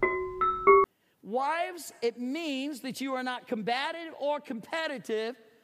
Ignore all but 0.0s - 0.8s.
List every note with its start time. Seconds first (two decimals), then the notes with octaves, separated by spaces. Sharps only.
0.03 F#4
0.41 E6
0.67 G4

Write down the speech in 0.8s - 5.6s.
wives, it means that you are not combative or competitive